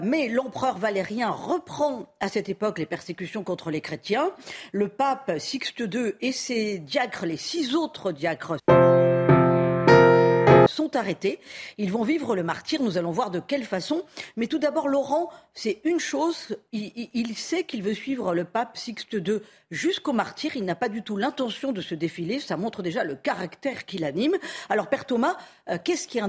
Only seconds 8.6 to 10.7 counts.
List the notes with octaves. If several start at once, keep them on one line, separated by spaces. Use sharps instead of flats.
C3 F3 C5
C3 F3
C3 F3 A#4
C3 F3 G#4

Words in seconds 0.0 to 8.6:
mais l'empereur Valérien reprend à cette époque les persécutions contre les chrétiens. Le pape Sixte II et ses diacres, les six autres diacres,